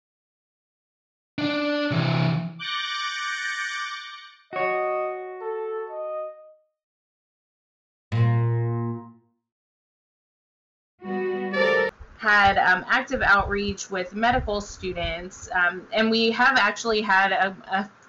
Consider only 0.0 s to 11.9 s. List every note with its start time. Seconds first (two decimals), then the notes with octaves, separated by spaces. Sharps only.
1.38 D4 D5
1.91 C3 E3
2.59 D6 F#6 G6 A6 A#6 C#7
4.53 F#4 C#5 D#5
5.41 A4
5.90 D#5
8.12 A#2
11.03 G3 B3 F#4
11.53 G3 G4 A4 A#4 C5 D5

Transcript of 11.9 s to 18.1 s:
had um, active outreach with medical students, um, and we have actually had a, a